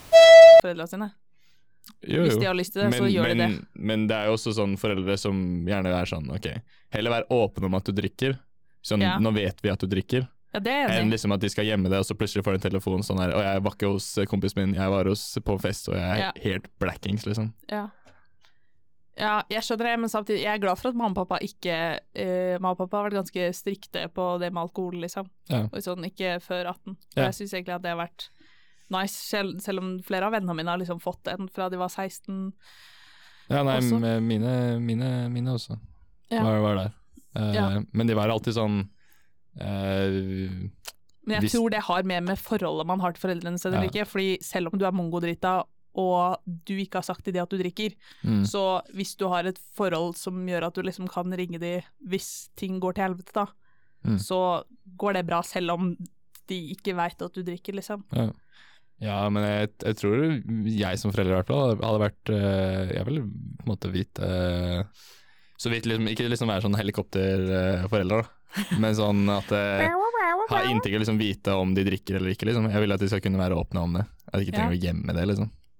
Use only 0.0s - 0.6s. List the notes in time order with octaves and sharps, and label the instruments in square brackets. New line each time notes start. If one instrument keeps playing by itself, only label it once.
[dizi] E5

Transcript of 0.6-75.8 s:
foreldrene sine. Jo, Hvis de har lyst til det, så men, gjør de det. Men det er jo også sånn foreldre som gjerne er sånn, ok, heller være åpen om at du drikker. Sånn, Ja. nå vet vi at du drikker. Ja, det er jeg Enn liksom at de skal gjemme det, og så plutselig får de en telefon sånn her, og jeg var ikke hos kompisen min, jeg var hos på fest, og jeg er Ja. helt blackings, liksom. Ja. ja, jeg skjønner det, men samtidig, jeg er glad for at mamma og pappa ikke uh, Mamma og pappa har vært ganske strikte på det med alkohol, liksom. Ja. Og sånn, ikke før 18. Og jeg syns egentlig at det har vært nice, selv, selv om flere av vennene mine har liksom fått en fra de var 16. Ja, nei, Også? mine, mine, mine også Ja. var, var der. Uh, Ja. Men de var alltid sånn uh, Men jeg Hvis- tror det har mer med forholdet man har til foreldrene sine eller Ja. ikke. Fordi selv om du er mongodrita og du ikke har sagt til de at du drikker, mm, så hvis du har et forhold som gjør at du liksom kan ringe de hvis ting går til helvete, da, Mm. så går det bra selv om de ikke veit at du drikker, liksom. ja. Ja, men jeg, jeg tror jeg som forelder i hvert fall hadde- vært eh, Jeg vil på en måte vite eh, Så vidt liksom Ikke liksom være sånn helikopterforelder, da. Men sånn at eh, Ha inntrykk av liksom vite om de drikker eller ikke, liksom. Jeg vil at de skal kunne være åpne om det. At de ikke trenger å gjemme det, liksom.